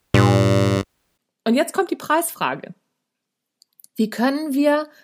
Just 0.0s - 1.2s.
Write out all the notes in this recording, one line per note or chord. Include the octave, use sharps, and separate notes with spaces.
G2 A#2